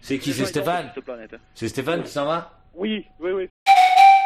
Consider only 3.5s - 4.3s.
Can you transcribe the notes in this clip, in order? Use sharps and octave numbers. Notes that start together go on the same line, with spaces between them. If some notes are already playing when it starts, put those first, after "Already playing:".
G5
F#5
G5